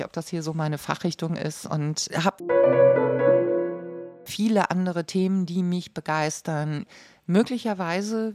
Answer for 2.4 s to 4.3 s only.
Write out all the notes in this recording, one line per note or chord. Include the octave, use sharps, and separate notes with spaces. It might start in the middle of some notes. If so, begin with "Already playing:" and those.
Already playing: F3
B4 C#5
C3 D5
B4 C#5
C3 A4 B4
B4 C#5
F3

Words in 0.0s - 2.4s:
ob das hier so meine Fachrichtung ist und habe